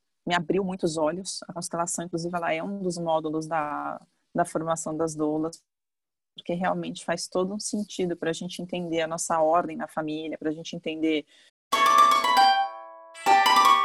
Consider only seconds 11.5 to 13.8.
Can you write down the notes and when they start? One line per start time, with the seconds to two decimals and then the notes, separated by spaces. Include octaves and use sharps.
11.72 E4 A4 C#5 C#6
11.86 D6
11.98 D6
12.11 C#6
12.24 B5
12.37 G5
13.26 G4 D5 A5
13.46 B5
13.56 D6
13.65 C#6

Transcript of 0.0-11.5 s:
me abriu muitos olhos. A constelação, inclusive, ela é um dos módulos da, da formação das doulas, porque realmente faz todo um sentido para a gente entender a nossa ordem na família, para a gente entender